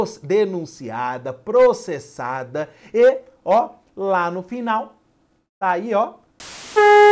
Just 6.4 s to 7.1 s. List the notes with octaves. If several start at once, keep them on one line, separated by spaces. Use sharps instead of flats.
G#4